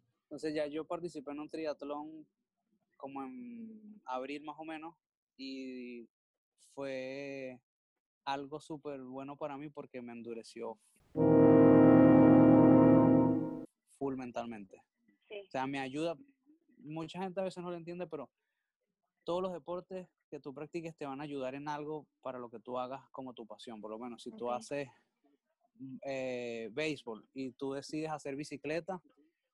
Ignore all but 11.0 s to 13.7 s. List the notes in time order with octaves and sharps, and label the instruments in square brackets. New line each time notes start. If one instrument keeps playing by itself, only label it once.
[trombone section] D#2 A#2 D#3 E3 C4 A#4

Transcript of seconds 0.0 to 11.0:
Entonces, ya yo participé en un triatlón como en abril más o menos y fue algo súper bueno para mí porque me endureció